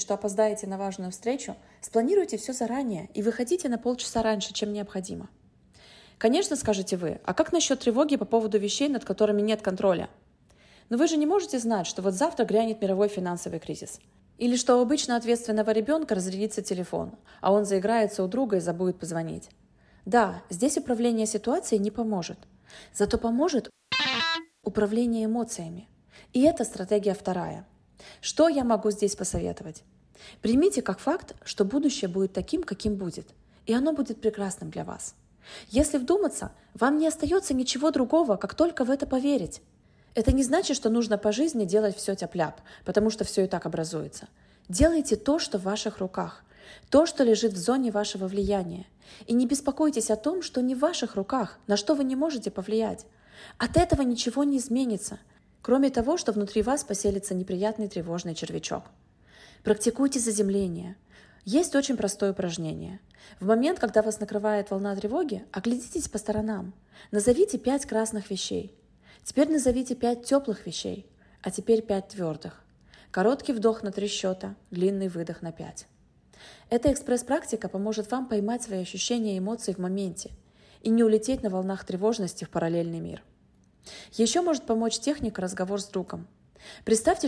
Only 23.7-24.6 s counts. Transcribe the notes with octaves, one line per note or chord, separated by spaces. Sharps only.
C5
D4
C4
A#3
E4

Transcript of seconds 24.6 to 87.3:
управление эмоциями. И это стратегия вторая– что я могу здесь посоветовать? Примите как факт, что будущее будет таким, каким будет, и оно будет прекрасным для вас. Если вдуматься, вам не остается ничего другого, как только в это поверить. Это не значит, что нужно по жизни делать все тяп-ляп, потому что все и так образуется. Делайте то, что в ваших руках, то, что лежит в зоне вашего влияния. И не беспокойтесь о том, что не в ваших руках, на что вы не можете повлиять. От этого ничего не изменится, кроме того, что внутри вас поселится неприятный тревожный червячок. Практикуйте заземление. Есть очень простое упражнение. В момент, когда вас накрывает волна тревоги, оглядитесь по сторонам. Назовите пять красных вещей. Теперь назовите пять теплых вещей, а теперь пять твердых. Короткий вдох на три счета, длинный выдох на пять. Эта экспресс-практика поможет вам поймать свои ощущения и эмоции в моменте и не улететь на волнах тревожности в параллельный мир. Еще может помочь техника разговор с другом. Представьте,